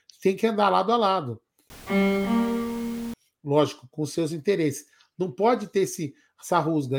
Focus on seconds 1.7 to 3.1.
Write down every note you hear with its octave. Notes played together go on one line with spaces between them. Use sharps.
G3
A#3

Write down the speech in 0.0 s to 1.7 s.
tem que andar lado a lado,